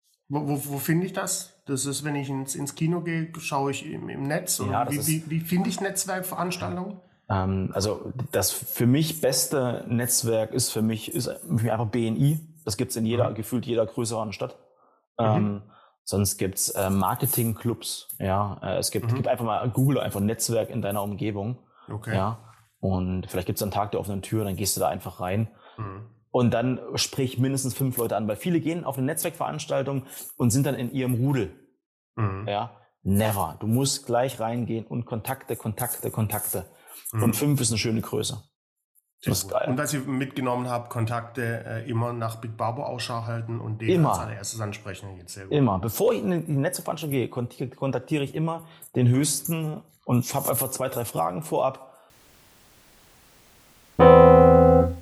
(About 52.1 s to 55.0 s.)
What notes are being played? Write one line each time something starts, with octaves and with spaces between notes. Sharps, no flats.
E2 B3 C4